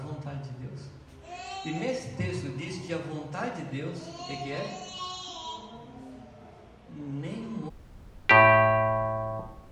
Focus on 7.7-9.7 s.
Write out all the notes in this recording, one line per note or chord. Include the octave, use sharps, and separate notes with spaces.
A2 G4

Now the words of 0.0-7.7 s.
a vontade de Deus. E nesse texto diz que a vontade de Deus, o que, é? Nenhum